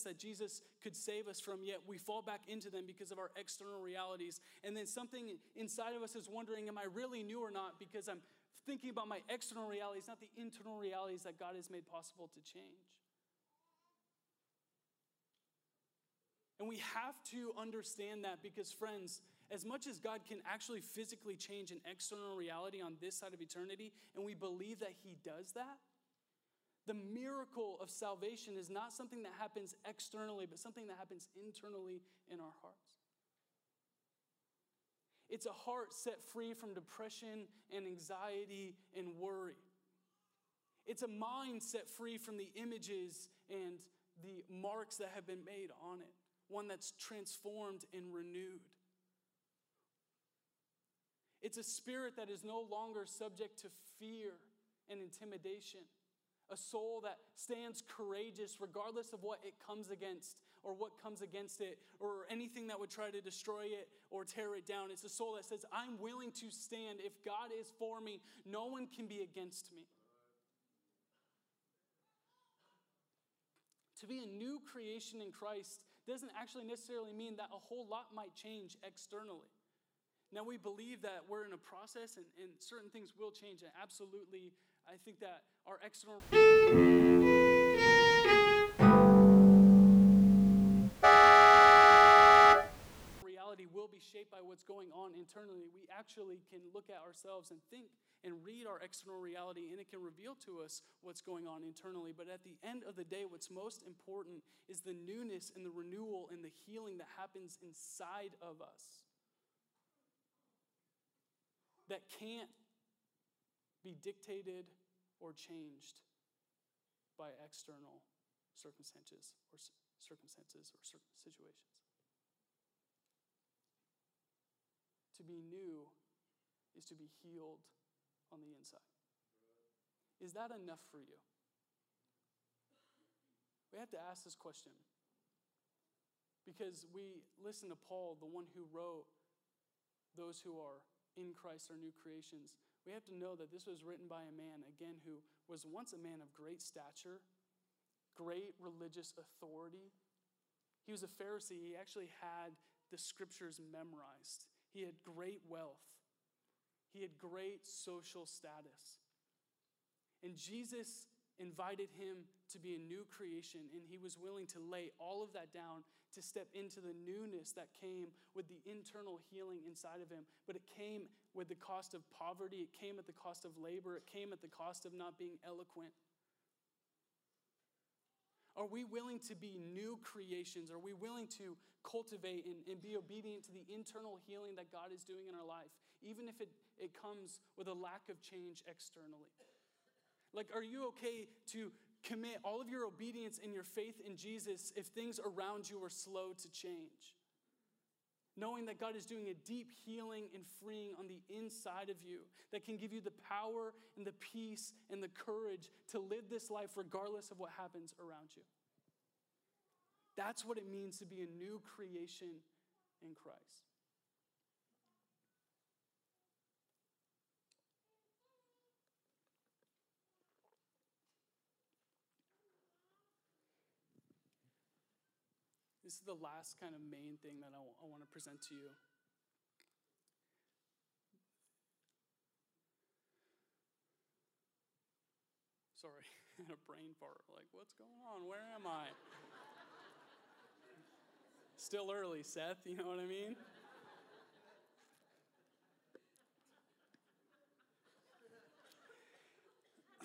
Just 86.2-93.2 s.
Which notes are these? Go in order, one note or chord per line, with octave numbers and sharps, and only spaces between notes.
A4
F2
B4
A#4
G#4
G1 C3 G3 A3 B3 D#6
G#4 D5 E5 F#5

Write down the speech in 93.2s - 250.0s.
reality will be shaped by what's going on internally. We actually can look at ourselves and think and read our external reality, and it can reveal to us what's going on internally. But at the end of the day, what's most important is the newness and the renewal and the healing that happens inside of us that can't be dictated or changed by external circumstances or circumstances or situations. To be new is to be healed on the inside. Is that enough for you? We have to ask this question because we listen to Paul, the one who wrote, Those who are in Christ are new creations we have to know that this was written by a man, again, who was once a man of great stature, great religious authority. He was a Pharisee. He actually had the scriptures memorized. He had great wealth. He had great social status. And Jesus invited him to be a new creation, and he was willing to lay all of that down to step into the newness that came with the internal healing inside of him. But it came with the cost of poverty, it came at the cost of labor, it came at the cost of not being eloquent. Are we willing to be new creations? Are we willing to cultivate and, and, be obedient to the internal healing that God is doing in our life, even if it, it comes with a lack of change externally? Like, are you okay to commit all of your obedience and your faith in Jesus if things around you are slow to change? Knowing that God is doing a deep healing and freeing on the inside of you that can give you the power and the peace and the courage to live this life regardless of what happens around you. That's what it means to be a new creation in Christ. This is the last kind of main thing that I, w- I want to present to you. Sorry, I had a brain fart. Like, what's going on? Where am I? Still early, Seth, you know what I mean?